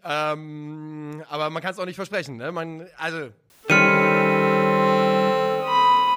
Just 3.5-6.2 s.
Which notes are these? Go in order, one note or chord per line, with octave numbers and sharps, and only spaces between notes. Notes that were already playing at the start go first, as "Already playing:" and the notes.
D#3 G3 C4 C#4 A4 F6 C#7 D#7
B5 D#6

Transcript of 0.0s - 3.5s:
Ähm, aber man kann es auch nicht versprechen. Ne? Man, also,